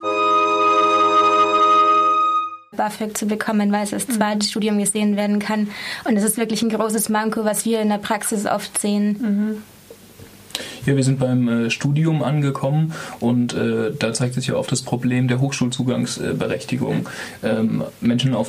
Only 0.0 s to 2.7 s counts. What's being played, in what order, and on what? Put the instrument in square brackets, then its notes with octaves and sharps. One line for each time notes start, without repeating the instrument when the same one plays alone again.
[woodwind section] G#2 E4 D#6